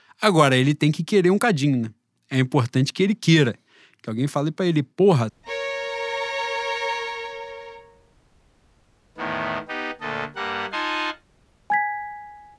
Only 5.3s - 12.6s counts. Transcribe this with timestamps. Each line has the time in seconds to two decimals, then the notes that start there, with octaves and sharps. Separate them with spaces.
5.45 A#4 C#5 A#5
9.17 E2 A2 D#3 B3
9.68 B3 D#4 G4
10.01 D2 A#2 A4 D#5
10.36 G2 G3 A#3 F#5
10.72 D#4 F4 F#5 G#5 A5 C6
11.70 G#5 G#6 B6